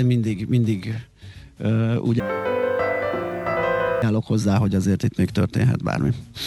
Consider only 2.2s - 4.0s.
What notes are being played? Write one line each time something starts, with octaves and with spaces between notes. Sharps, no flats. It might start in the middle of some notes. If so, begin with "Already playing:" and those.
Already playing: G2 C5
A4
B3 B4
C5
G1 E5
D5
F3 E5
A1 E5
B4
C5
B4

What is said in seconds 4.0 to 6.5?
állok hozzá, hogy azért itt még történhet bármi.